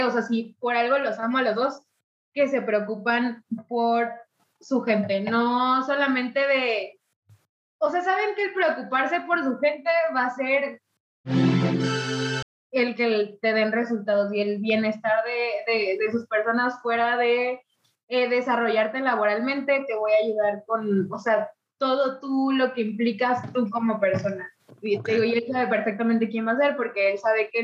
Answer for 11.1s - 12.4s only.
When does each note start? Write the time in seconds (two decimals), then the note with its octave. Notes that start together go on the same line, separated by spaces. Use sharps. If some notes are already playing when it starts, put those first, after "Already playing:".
11.24 C3 F3 F#3 C4 E4 A4
11.76 C3 A4 E6 F#6 G6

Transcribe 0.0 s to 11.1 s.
O sea, si por algo los amo a los dos, que se preocupan por su gente, no solamente de... O sea, saben que el preocuparse por su gente va a ser